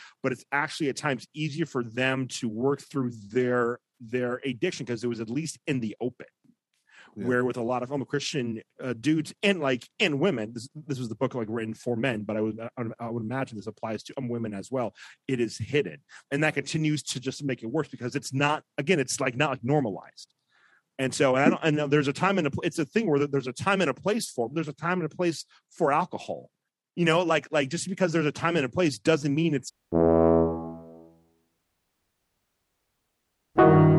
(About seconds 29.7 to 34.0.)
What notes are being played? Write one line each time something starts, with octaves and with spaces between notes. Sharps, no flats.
E2
G2 D#3 E4 F#4 D#5